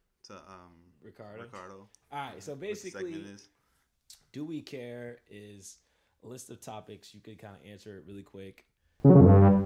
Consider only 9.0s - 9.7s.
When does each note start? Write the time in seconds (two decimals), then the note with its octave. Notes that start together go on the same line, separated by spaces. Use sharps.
9.04 C#3
9.10 F#3
9.15 C#3
9.21 F2
9.26 G2